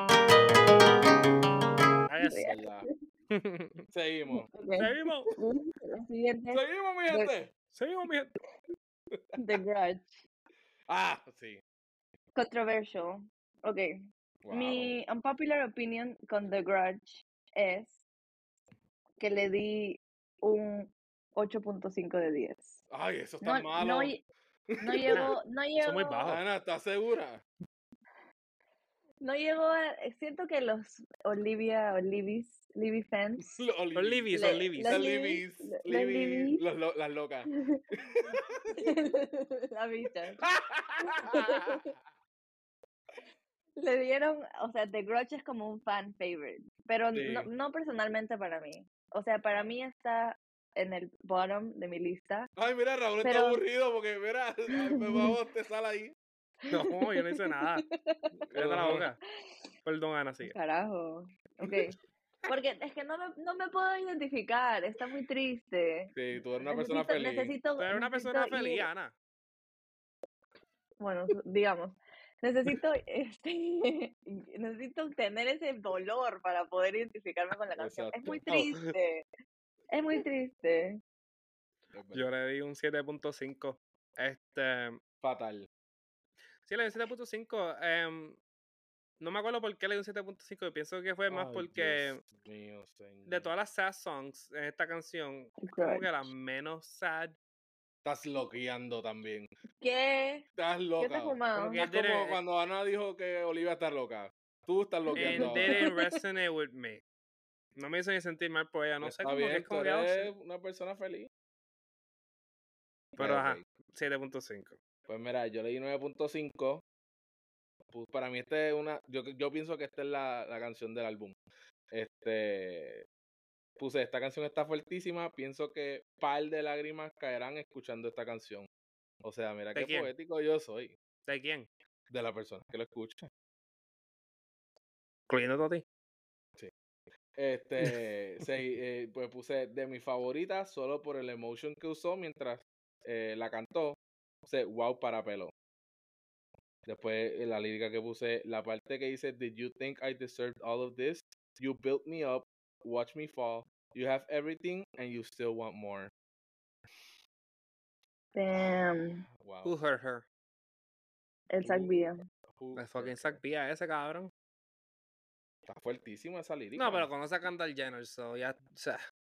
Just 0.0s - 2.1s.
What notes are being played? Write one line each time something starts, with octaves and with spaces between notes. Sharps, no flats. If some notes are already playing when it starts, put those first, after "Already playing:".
Already playing: G3
A#3 G4 A#4
A#2 B4 D#5
A#2
G#4 B4
G#3
G4 A#4
B3
C#3 D#4 G4
C#3
G3
A#3
C#3 E4 G#4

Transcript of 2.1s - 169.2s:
Ahí es. Verdad. Seguimos. Ok. Seguimos. La siguiente, Seguimos, mi gente. Seguimos, mi gente. The Grudge. Ah, sí. Controversial. Ok. Wow. Mi unpopular opinion con The Grudge es que le di un 8.5 de 10. Ay, eso está No, malo. no, lle- no Son muy. Ana, ¿estás segura? no llegó a, siento que los Olivia, Olivis, Livy fans, Los Le- los Libis. los Las los los locas. la bicha, le dieron, o sea, The Grudge es como un fan favorite, pero Sí. no, no personalmente para mí. O sea, para mí está en el bottom de mi lista. Ay, mira, Raúl está Pero- aburrido porque, mira, me va a bostezar ahí. No, yo no hice nada. Cállate la boca. Perdón, Ana, sigue. Carajo. Ok. Porque es que no me, no me puedo identificar, está muy triste. Sí, tú eres una persona Necesito- feliz. necesito- Tú eres una persona ir- feliz, Ana. Bueno, digamos, necesito, este, necesito tener ese dolor para poder identificarme con la canción. Es muy triste. Es muy triste. Yo le di un 7.5. Este. Fatal. Sí, le di un 7.5. em, no me acuerdo por qué le di un 7.5. Yo pienso que fue más Ay, porque Dios mío, señor. de todas las sad songs en esta canción, es como que la menos sad. Estás loqueando también. ¿Qué? Estás ¿Qué te loca. has fumado? Es como cuando Ana dijo que Olivia está loca. Tú estás loqueando. And didn't resonate with me. No me hizo ni sentir mal por ella. No sé cómo bien, que es como tú eres una persona feliz. Pero ajá, 7.5. Pues mira, yo leí 9.5. Pues para mí esta es una, yo, yo pienso que esta es la, la canción del álbum. Este, puse, esta canción está fuertísima, pienso que par de lágrimas caerán escuchando esta canción. O sea, mira ¿De qué quién? poético yo soy ¿De quién? de la persona que lo escucha. Incluyendo a ti. Este, se- eh, pues puse de mi favorita solo por el emotion que usó mientras eh, la cantó. Puse wow para pelo. Después eh, la lírica que puse, la parte que dice, Did you think I deserved all of this? You built me up, watch me fall. You have everything and you still want more. Damn. Wow. Who hurt her? El Zack Villa. Who El fucking Zack Villa ese cabrón. Está fuertísima esa lírica. No, pero conoce a Kendall Jenner, so ya, o sea,